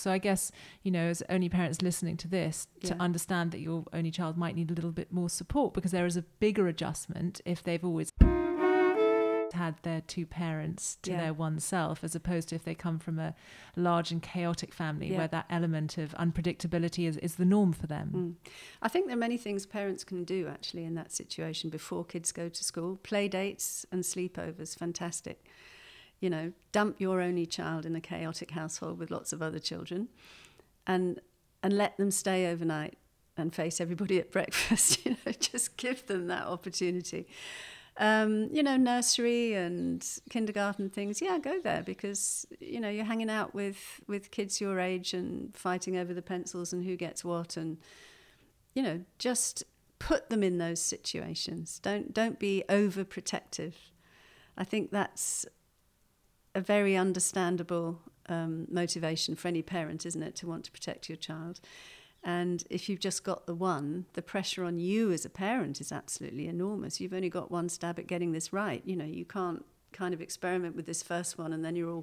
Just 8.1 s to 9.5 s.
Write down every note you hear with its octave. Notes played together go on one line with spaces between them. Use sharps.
D4 D#4 F4
D#4 F#4
E4 A4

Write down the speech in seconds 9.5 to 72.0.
had their two parents to Yeah. their one self, as opposed to if they come from a large and chaotic family Yeah. where that element of unpredictability is, is the norm for them. Mm. I think there are many things parents can do actually in that situation before kids go to school. Play dates and sleepovers, fantastic. You know, dump your only child in a chaotic household with lots of other children and and let them stay overnight and face everybody at breakfast. You know, just give them that opportunity. Um, you know, nursery and kindergarten things, yeah, go there because you know you're hanging out with with kids your age and fighting over the pencils and who gets what, and you know, just put them in those situations. Don't don't be overprotective. I think that's a very understandable um, motivation for any parent, isn't it, to want to protect your child. And if you've just got the one, the pressure on you as a parent is absolutely enormous. You've only got one stab at getting this right. You know, you can't kind of experiment with this first one and then you're all